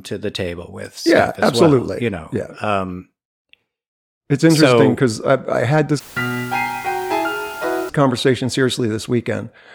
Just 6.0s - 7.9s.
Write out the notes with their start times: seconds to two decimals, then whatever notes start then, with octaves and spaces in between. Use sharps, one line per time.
6.16 B2 F#4 F6 B6
6.51 G5 G#5 A#5 C7 D#7
6.84 F#4 G5 A#5
7.10 E4 G#4 G#5 A5
7.25 F6
7.61 E4 F#4 B4 D#5